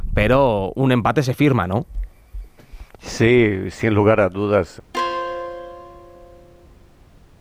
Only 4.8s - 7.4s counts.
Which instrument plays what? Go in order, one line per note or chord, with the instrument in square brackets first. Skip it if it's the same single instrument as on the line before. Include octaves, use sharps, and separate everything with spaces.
[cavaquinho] F4 C5 C#5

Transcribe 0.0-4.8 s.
pero un empate se firma, ¿no? Sí, sin lugar a dudas.